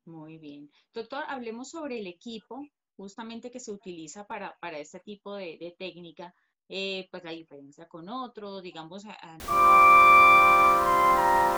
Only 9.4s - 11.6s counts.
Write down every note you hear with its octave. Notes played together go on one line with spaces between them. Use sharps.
G3 C4 F4 D6
C6
A#5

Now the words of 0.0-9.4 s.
Muy bien. Doctor, hablemos sobre el equipo justamente que se utiliza para, este tipo de, técnica, eh, pues la diferencia con otro, digamos,